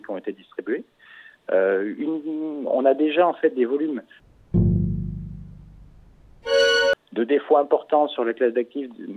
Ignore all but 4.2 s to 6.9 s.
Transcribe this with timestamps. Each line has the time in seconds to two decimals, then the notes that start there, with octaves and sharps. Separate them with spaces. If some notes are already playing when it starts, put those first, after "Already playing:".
4.54 G1 A2 F3
6.47 A#4 C#5 F#6